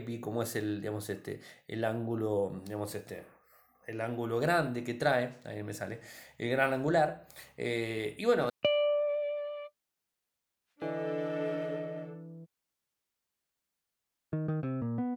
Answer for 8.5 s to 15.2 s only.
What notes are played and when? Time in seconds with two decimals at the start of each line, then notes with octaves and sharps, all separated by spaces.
8.65 D5
10.82 D3 E3 D4 A4 D#5
14.33 D#3
14.48 D#3
14.63 C3
14.82 A#2
14.98 B3